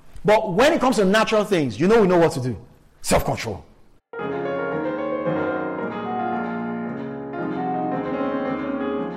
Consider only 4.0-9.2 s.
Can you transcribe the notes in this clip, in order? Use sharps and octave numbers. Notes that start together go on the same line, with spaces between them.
A#4
F#1 F2 C#3 G#3 G#4
F4
C#5
A#4
D#2 D#3 G#3 A#4
C5
C#5
C5
G#1 F#2 D#3 F#3 C5
A#4
C5
C2 A#2 G#3 A#4
G#4
F#4
F4
A#1 A#2 G#3
C#2 C#3 G#3
F4
C2 C3 F3 G#3 D#4
F#4
D#4
D#2 D#3 G#3 C4
C4
C#4
C4
C4
D#2 D#3 G#3 C4
C#4
G#4
F3 G#3